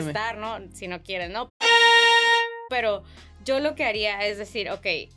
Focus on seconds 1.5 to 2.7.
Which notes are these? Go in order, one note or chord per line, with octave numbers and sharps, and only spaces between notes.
A#4 A#5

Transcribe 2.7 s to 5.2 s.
Pero yo lo que haría es decir, ok,